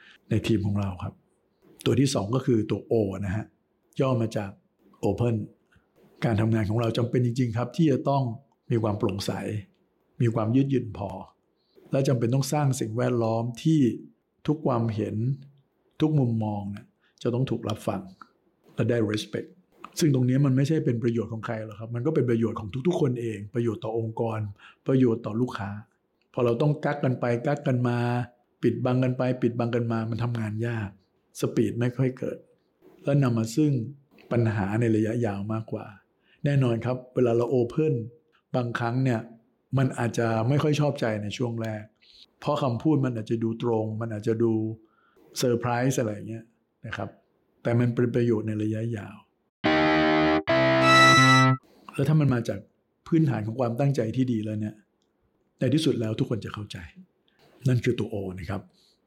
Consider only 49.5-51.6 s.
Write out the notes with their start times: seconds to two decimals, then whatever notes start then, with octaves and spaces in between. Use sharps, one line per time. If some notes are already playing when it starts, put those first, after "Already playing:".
49.65 D#4 G4
50.49 C3 E4 E5
50.84 E6 B6
51.17 C3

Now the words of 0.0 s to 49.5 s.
ในทีมของเราครับ ตัวที่ 2 ก็คือตัว O นะฮะย่อมาจาก Open การทำงานของเราจำเป็นจริง ๆ ครับ ที่จะต้องมีความโปร่งใสมีความยืดหยุ่นพอและจำเป็นต้องสร้างสิ่งแวดล้อมที่ทุกความเห็นทุกมุมมองนะจะต้องถูกรับฟัง และได้ respect ซึ่งตรงนี้มันไม่ใช่เป็นประโยชน์ของใครหรอกครับ มันก็เป็นประโยชน์ของทุกๆ คนเอง ประโยชน์ต่อองค์กรประโยชน์ต่อลูกค้าพอเราต้องกักกันไปกักกันมาปิดบังกันไป ปิดบังกันมา มันทำงานยากสปีดไม่ค่อยเกิดแล้วนำมาซึ่งปัญหาในระยะยาวมากกว่าแน่นอนครับ เวลาเราโอเพนบางครั้งเนี่ยมันอาจจะไม่ค่อยชอบใจในช่วงแรกเพราะคำพูดมันอาจจะดูตรง มันอาจจะดูเซอร์ไพรส์อะไรเงี้ยนะครับแต่มันเป็นประโยชน์ในระยะยาว